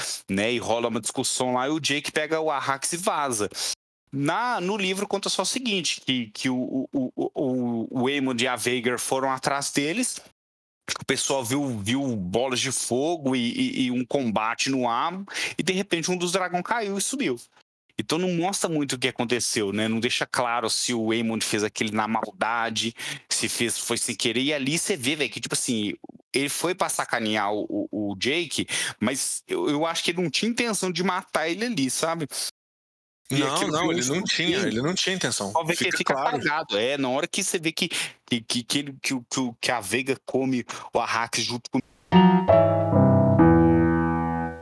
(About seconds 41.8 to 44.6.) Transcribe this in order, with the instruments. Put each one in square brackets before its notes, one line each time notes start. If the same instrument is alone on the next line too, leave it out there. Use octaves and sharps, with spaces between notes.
[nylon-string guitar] F3 F#3 [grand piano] A#5 F7
[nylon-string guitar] G#2 E3 [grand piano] C#5 E5
[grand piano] G2 C3
E2